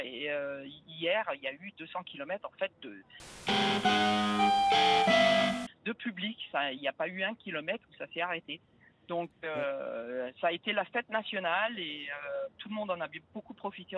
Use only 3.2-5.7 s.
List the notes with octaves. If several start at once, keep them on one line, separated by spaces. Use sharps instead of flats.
G#3 B3 G4
G#3 D#4 F#5
G5
A4 F5 G#5
G3 B3 E5 F5